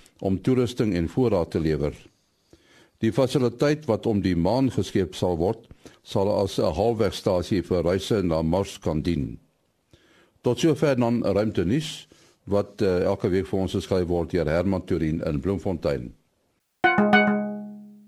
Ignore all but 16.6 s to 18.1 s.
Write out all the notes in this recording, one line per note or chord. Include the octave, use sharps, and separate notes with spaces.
F4 F#5
G#3
G#3 F#5
G#3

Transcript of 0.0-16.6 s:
om toerusting en voorraad te lewer. Die fasiliteit wat om die maan geskep sal word, sal as 'n halfwegstasie vir reise na Mars kan dien. Tot sover dan ruimtenis wat uh, elke week vir ons geskryf word deur Herman Turin in Bloemfontein.